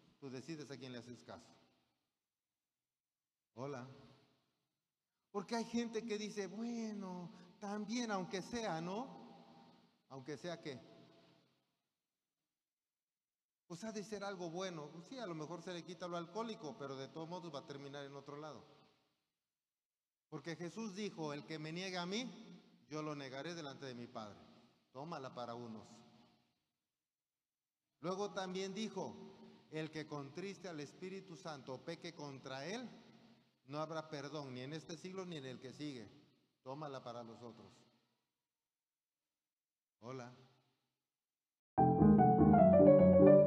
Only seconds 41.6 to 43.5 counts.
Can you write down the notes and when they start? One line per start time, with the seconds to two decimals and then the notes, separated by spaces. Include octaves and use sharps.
41.78 F1 G5
41.98 D#2 D#3 G#3
42.18 F1 F#5
42.38 D#2 D#3 G#3
42.53 F5
42.58 F#2 E5
42.73 D5
42.79 D3 G3
42.86 C#5
42.99 F#2 C#5
43.13 C#5
43.19 D3 G3
43.26 D5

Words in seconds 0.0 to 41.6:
Tú decides a quién le haces caso. Hola. Porque hay gente que dice, bueno, también aunque sea, ¿no? Aunque sea que. Pues ha de ser algo bueno. Pues sí, a lo mejor se le quita lo alcohólico, pero de todos modos va a terminar en otro lado. Porque Jesús dijo, el que me niega a mí, yo lo negaré delante de mi Padre. Tómala para unos. Luego también dijo, el que contriste al Espíritu Santo peque contra él, no habrá perdón ni en este siglo ni en el que sigue. Tómala para los otros. Hola.